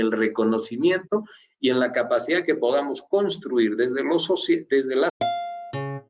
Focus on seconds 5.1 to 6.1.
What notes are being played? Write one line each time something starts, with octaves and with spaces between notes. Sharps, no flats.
F5
C#3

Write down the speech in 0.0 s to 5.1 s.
el reconocimiento y en la capacidad que podamos construir desde, desde la